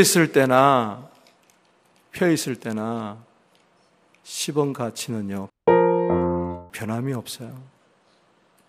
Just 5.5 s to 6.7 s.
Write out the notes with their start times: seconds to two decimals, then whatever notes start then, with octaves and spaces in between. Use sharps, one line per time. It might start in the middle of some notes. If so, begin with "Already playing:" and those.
5.67 F3 A#4
6.09 F2